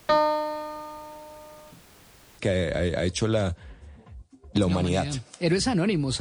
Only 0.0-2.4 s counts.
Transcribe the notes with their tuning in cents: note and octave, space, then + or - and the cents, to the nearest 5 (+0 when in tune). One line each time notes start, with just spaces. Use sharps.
D#4 -40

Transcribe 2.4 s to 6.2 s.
que ha hecho la, la humanidad. Héroes anónimos,